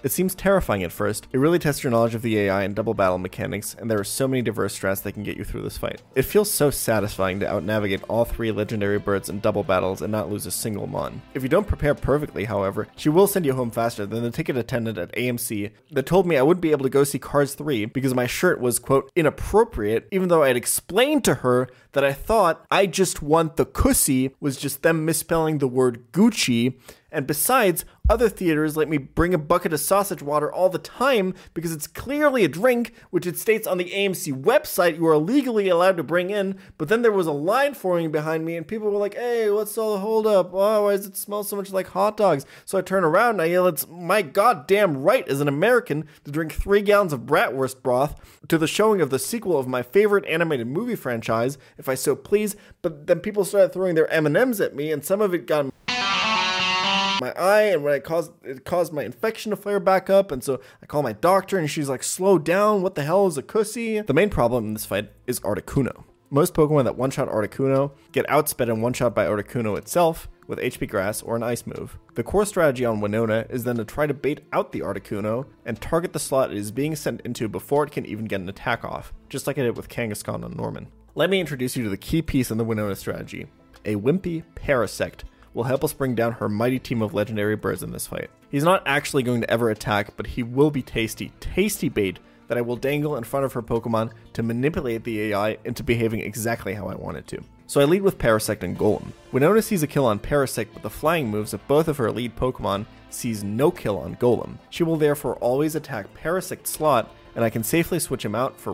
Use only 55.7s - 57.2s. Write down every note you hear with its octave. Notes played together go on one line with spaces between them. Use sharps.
B3
G3
F#3
A3
F#3
F#3
G3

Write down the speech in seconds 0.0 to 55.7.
It seems terrifying at first, it really tests your knowledge of the AI and double battle mechanics, and there are so many diverse strats that can get you through this fight. It feels so satisfying to outnavigate all three legendary birds in double battles and not lose a single mon. If you don't prepare perfectly, however, she will send you home faster than the ticket attendant at AMC that told me I wouldn't be able to go see Cars 3 because my shirt was, quote, inappropriate, even though I had explained to her that I thought I just want the cussy was just them misspelling the word Gucci and besides, Other theaters let me bring a bucket of sausage water all the time because it's clearly a drink, which it states on the AMC website you are legally allowed to bring in. But then there was a line forming behind me, and people were like, hey, what's all the holdup? Oh, why does it smell so much like hot dogs? So I turn around and I yell, it's my goddamn right as an American to drink three gallons of bratwurst broth to the showing of the sequel of my favorite animated movie franchise, if I so please. But then people started throwing their M&Ms at me, and some of it got in